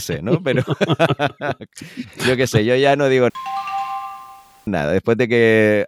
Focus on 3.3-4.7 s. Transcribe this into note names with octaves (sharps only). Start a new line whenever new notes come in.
C6
G5
D6
G5
C6